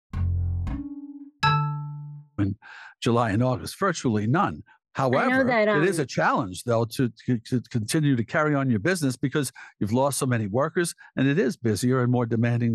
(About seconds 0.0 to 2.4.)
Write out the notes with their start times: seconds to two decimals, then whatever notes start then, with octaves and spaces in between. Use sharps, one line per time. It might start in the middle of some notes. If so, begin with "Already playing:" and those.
0.13 F1
0.67 C#4 D4
1.43 D3 A5 E6 G#6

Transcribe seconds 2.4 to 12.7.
in July and August. Virtually none. However, that, it is um, a challenge, though, to, to, to continue to carry on your business because you've lost so many workers and it is busier and more demanding